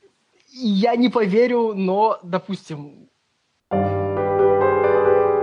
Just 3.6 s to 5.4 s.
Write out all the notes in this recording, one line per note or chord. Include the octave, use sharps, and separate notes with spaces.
G2 D#3 G3 D5 F5
G4 B4
G4 B4
G#4 C5
B4 D5
G#4
G4 B4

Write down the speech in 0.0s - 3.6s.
Я не поверю, но, допустим,